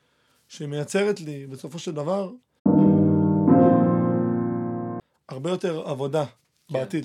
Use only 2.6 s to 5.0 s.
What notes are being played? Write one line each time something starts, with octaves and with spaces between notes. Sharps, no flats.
G2 D#3 G3
A#2 F3 C4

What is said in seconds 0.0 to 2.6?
שמייצרת לי בסופו של דבר